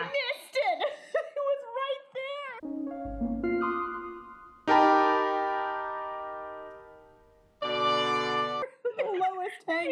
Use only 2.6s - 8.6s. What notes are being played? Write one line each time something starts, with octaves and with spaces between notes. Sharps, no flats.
C#4 D#4
C#5 F5
G#1
A#3 B3 C#4
F4 F6 C7
C6 D6 D#6 F6 F#6
D#4 G4 A#4 G5 A5 B5
B2 D3 D5